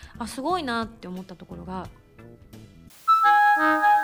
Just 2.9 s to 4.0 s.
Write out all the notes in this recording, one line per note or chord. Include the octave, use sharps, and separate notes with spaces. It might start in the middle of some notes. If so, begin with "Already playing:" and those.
E6
G#5
D#4
G#5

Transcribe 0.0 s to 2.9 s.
あすごいなって思ったところが